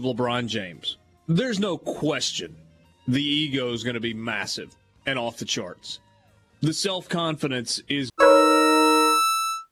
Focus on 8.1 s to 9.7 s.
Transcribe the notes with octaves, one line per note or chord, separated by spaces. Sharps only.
D#4 A#4 B4 C#5 E6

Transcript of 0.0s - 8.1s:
LeBron James, there's no question the ego is going to be massive and off the charts. The self confidence is